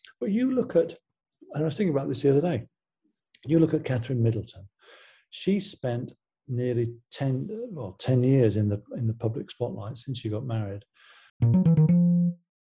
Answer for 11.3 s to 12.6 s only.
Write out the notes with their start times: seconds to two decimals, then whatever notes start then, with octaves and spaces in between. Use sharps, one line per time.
11.42 A#2
11.54 F#3
11.65 E3
11.77 D#3
11.89 F3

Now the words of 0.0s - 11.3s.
But you look at, and I was thinking about this the other day, you look at Catherine Middleton. She spent nearly 10, well, 10 years in the, in the public spotlight since she got married